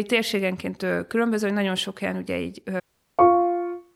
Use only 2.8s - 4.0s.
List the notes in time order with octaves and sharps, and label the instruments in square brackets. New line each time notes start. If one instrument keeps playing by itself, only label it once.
[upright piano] F4 C#6